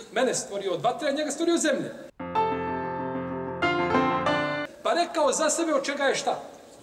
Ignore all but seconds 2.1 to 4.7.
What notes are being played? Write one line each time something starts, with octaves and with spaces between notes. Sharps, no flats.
F2
C3 A4 A5
F2
C3
F2
C3
F2
C3
F2
D3 F4 F5
F2
A4
D3 C4 C5
F2
D3 D4 D5